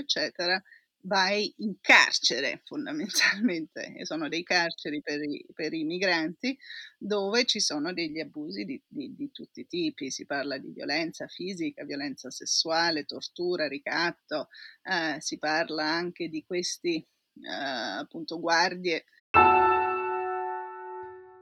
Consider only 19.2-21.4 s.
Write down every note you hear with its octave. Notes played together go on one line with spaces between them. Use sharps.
F#4 A5 E6 E7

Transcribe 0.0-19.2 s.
eccetera, vai in carcere fondamentalmente, e sono dei carceri per i, per i migranti dove ci sono degli abusi di, di, di, tutti i tipi, si parla di violenza fisica, violenza sessuale, tortura, ricatto, eh, si parla anche di questi eh, appunto guardie,